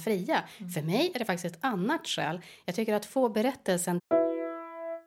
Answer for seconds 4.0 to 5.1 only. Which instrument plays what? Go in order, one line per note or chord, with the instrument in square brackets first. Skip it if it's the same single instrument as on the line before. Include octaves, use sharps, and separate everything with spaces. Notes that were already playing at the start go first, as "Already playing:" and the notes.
[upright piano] E4 [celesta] F#4 B4 E5